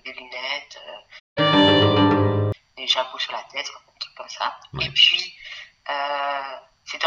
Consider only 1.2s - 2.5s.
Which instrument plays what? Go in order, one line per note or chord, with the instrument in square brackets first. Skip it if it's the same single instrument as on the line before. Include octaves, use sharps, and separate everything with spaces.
[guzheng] D#3 [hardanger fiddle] D5
[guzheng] G2
G#2
G#2
G2
G#2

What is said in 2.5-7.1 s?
des chapeaux sur la tête, un truc comme ça. Ouais. Et puis euh, c'était